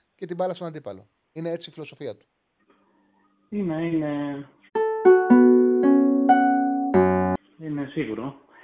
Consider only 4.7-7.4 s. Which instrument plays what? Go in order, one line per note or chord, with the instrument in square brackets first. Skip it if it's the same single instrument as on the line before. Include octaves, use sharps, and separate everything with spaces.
[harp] A4
F#4
B3
C#4
F#5
F#2